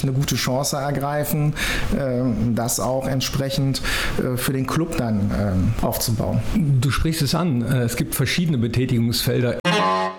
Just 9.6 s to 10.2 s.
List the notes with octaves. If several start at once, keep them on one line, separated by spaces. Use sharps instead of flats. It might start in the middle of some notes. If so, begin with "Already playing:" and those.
F3
G#3
F#2